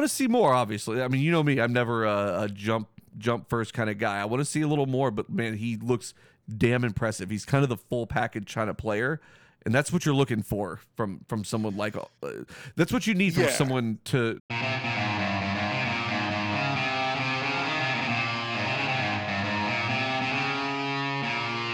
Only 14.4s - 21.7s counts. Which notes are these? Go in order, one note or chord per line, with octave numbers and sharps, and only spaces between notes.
A#2
C3
A#2
G#2
G2
G2
G#2
C3
A#2
G#2
G#2
C#3
C3
C#3
C3
C#3
F3
D#3
C3
A#2
C3
A#2
G#2
C3
C#3
C3
G#2
G2
G#2
A#2
C3
C3
C#3
A#2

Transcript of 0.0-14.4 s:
to see more. Obviously, I mean, you know me. I'm never a, a jump jump first kind of guy. I want to see a little more. But man, he looks damn impressive. He's kind of the full package of player, and that's what you're looking for from from someone like. Uh, that's what you need from Yeah. someone to